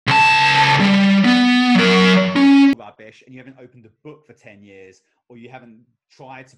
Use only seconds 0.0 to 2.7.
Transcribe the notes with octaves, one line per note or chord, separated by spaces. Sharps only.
C#2 A5
G3
B3
F#3 A#4
C#4